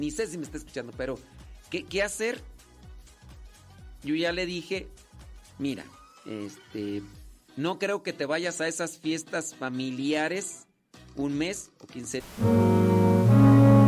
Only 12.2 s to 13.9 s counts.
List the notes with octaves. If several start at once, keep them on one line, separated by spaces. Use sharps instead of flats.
G#2 F#3 A#3
A#2 G#3 C#4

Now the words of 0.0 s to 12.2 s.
ni sé si me está escuchando, pero ¿qué, qué hacer? Yo ya le dije, mira, este, no creo que te vayas a esas fiestas familiares un mes o 15